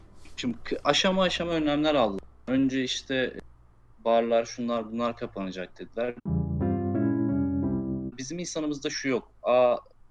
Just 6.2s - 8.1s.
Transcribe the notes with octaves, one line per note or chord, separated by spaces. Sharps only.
E2 C#3 E3 G3
G2 G3 C4 F4
A#2 G#3 C#4 E4
F2 C3 G3 C#4
C2 C3 G3 C4 E4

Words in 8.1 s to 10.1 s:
Bizim insanımızda şu yok. Aa